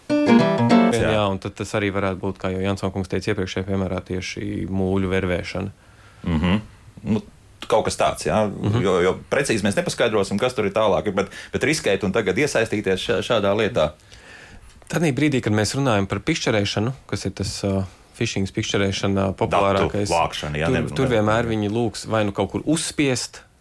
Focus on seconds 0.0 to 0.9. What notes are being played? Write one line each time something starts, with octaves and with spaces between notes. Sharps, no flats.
D4
G#3 A#3 F4 G#4
E3 G3
A#2
F#3 G3 A#3 E4 A4 C5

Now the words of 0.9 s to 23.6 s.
Vien, jā. jā, un tas arī varētu būt, kā jau Jansons teica iepriekšējā piemērā, tieši mūļu vervēšana. Mm -hmm. nu, kaut kas tāds. Jā, mm -hmm. jo, jo precīzi mēs nepaskaidrosim, kas tur ir tālāk, bet, bet riskēt un tagad iesaistīties šādā lietā. Tad brīdī, kad mēs runājam par pišķerēšanu, kas ir tas uh, phishing, pikšķerēšana populārākais. Vākšana, jā, tur, nevar, tur vienmēr viņi lūgs vai nu kaut kur uzspiest,